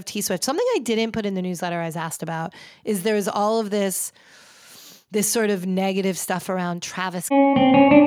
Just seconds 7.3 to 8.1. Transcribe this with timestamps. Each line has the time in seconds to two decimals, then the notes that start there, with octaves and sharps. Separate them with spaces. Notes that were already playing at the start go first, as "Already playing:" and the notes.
Already playing: C#4
7.56 C4
7.74 C#4
7.91 D4